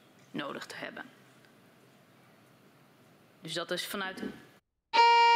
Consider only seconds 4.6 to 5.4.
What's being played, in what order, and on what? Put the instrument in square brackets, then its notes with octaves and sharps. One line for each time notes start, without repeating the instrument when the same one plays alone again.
[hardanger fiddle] A#4